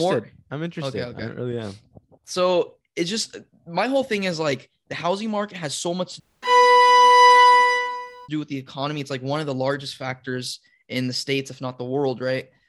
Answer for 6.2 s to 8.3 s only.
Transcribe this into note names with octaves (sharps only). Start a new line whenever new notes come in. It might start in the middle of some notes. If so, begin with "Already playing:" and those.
B4 B5